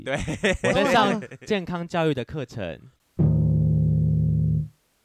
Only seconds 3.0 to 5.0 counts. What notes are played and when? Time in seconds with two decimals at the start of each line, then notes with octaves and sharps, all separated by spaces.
3.19 D#2 A2 D#3 F3